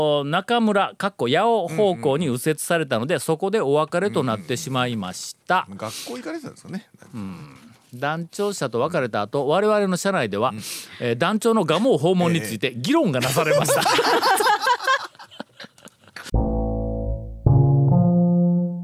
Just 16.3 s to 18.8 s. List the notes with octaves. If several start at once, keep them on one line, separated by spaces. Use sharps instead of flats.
A1
A#2 C#3
F3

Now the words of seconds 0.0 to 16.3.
お中村かっこ八尾方向に右折されたので、そこでお別れとなってしまいました。学校行かれてたんですよね。団長車と別れた後我々の車内では、えー団長の蒲生訪問について議論がなされました。い ろ